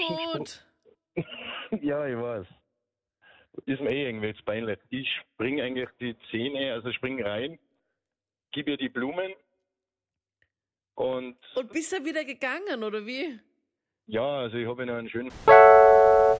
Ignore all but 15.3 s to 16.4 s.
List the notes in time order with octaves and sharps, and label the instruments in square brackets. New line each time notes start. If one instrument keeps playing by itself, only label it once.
[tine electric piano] A4 C#5 E5 F#5